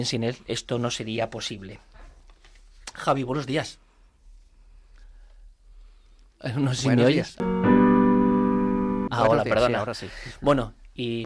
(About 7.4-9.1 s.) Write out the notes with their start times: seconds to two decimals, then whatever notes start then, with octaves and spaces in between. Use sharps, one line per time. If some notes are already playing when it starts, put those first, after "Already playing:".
Already playing: F#3 A#3
7.63 B2 G3 B3 D4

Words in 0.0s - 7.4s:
sin él esto no sería posible. Javi, buenos días. No sé si Buenos me días. oyes.